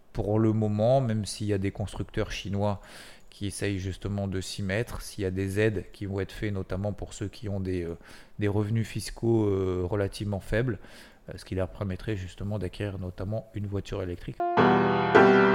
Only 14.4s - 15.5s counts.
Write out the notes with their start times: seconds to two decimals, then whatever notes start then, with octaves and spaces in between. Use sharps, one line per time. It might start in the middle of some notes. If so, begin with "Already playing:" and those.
Already playing: F4
14.57 E2 B2 G3
15.15 C2 B2 G3 G4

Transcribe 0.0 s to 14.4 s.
pour le moment, même s'il y a des constructeurs chinois qui essayent justement de s'y mettre, s'il y a des aides qui vont être faites notamment pour ceux qui ont des, euh, revenus fiscaux euh, relativement faibles, ce qui leur permettrait justement d'acquérir notamment une voiture électrique.